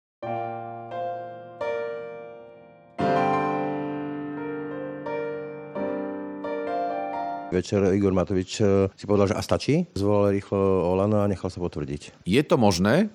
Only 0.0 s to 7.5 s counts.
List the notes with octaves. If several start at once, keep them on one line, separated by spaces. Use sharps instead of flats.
A#2 A#3 D5 G5
C5 F5
A#4 D5
G2 D3 G3 C4 C5 F5
G5 C6
G5 C6
C5
A#4
C5
A#4 D5
G2 G3 C4 A#4 D5
A#4 D5
C5 F5
D5 G5
F5 A#5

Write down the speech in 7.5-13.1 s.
večer Igor Matovič eh, si povedal, že a stačí, zvolal rýchlo Olano a nechal sa potvrdiť. Je to možné.